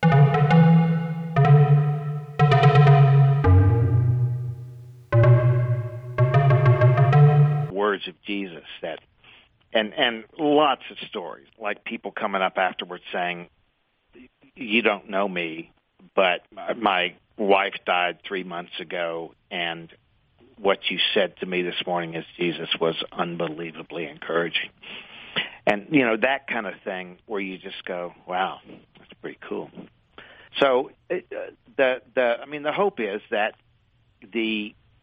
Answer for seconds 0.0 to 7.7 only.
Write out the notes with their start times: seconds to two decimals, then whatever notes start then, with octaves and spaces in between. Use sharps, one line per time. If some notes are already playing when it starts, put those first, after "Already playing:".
0.03 E3
0.12 C#3
0.18 D3
0.34 D3
0.51 E3
1.36 C#3
1.45 D3
2.39 D3
2.52 C#3
2.63 D3
2.75 D3
2.87 C#3
3.44 F#2
3.57 G2
3.69 A#2
3.82 B2
5.13 A#2
5.23 B2
6.18 B2
6.34 C#3
6.50 B2
6.66 B2
6.81 B2
6.97 C#3
7.13 D3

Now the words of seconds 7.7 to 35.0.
words of Jesus that and and lots of stories like people coming up afterwards saying you don't know me but my wife died 3 months ago and what you said to me this morning as Jesus was unbelievably encouraging. and you know that kind of thing where you just go, wow, that's pretty cool. So it, uh, the the I mean the hope is that the